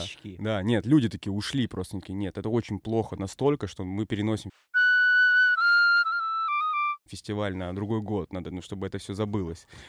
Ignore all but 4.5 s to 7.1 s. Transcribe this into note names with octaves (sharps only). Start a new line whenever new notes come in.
F#6
E6
F6
E6
F6
E6
D6
D#6
D6